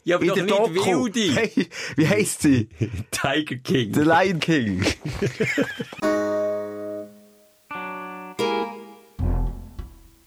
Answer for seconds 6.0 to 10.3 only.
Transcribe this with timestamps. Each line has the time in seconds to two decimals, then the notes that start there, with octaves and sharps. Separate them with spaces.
6.02 G#2 D#4 F#4
7.71 F#3 D4
8.39 G#3 A#3 E4 G4 G#4 A#4 G#5
9.19 E1
9.46 A3
9.79 E4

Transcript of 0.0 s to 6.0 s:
Ja, aber in doch der nicht Doku. wilde. Hey, wie heisst sie? Tiger King. Der Lion King.